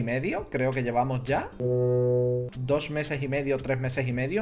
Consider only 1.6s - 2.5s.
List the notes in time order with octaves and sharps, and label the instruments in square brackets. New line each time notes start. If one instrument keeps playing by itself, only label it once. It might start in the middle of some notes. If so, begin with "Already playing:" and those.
Already playing: [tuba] B2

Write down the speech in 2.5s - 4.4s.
Dos meses y medio, tres meses y medio.